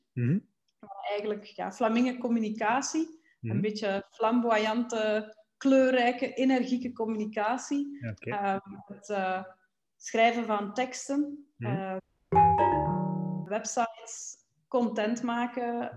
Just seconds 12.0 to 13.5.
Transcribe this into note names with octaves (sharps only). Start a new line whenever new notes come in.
E2 G2 E3 G4 G#5
G2 F4 D5 A#5
D2 D#4
D#3 F#3